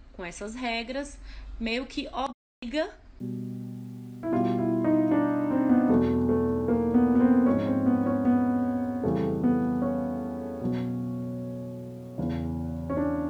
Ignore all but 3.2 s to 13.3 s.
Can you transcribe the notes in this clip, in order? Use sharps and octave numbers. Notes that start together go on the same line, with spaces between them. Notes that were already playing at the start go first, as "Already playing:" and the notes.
Already playing: B2 G3
E4
B2 G3 F4
E4
D#4
D4
C4
B3
E2 B2 F#3 A3
A3
A#3
B3
B3
C4
G#2 F3 C#4
C4
B3
C#4
B3
F2 C#3 E3 G3 A3
B3
C#4
B2 F#3
E2 C#3 E3
C#4
D4